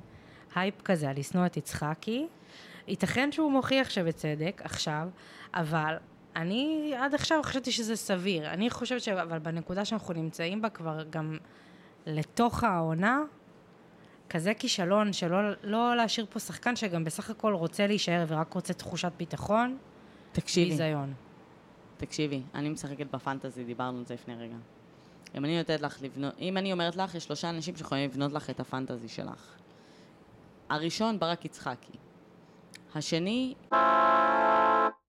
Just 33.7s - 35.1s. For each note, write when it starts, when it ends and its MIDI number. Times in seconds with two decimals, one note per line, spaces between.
33.72 34.87 57
33.72 34.87 61
33.72 34.87 64
33.72 34.87 65
33.72 34.87 69
33.72 34.87 72